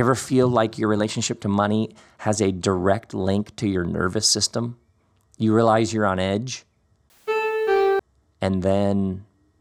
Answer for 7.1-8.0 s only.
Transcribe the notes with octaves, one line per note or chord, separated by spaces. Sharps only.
A4
G4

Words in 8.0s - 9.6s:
and then